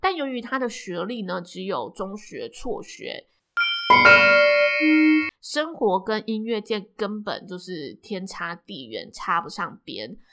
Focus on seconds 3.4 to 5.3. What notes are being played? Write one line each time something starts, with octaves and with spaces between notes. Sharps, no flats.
F6 D7
B5 C7 C#7
D5 C#6 F6 A#6 E7
D#4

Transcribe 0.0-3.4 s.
但由于他的学历呢，只有中学辍学，